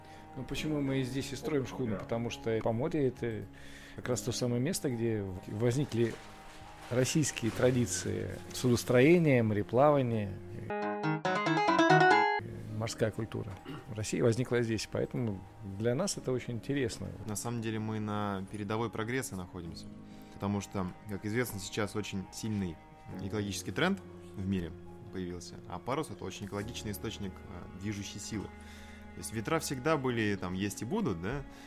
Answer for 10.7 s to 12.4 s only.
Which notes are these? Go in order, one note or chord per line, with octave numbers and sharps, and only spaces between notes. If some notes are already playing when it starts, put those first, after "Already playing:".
Already playing: G#3
G#2
D#3
G#2 F#3
G#3
D#3 E4
G#4
F#2 E4
E4
D#3 F#4
F#4
A2 G#4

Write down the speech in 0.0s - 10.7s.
ну почему мы здесь и строим шхуну? Потому что Поморье это как раз то самое место, где возникли российские традиции судостроения, мореплавания,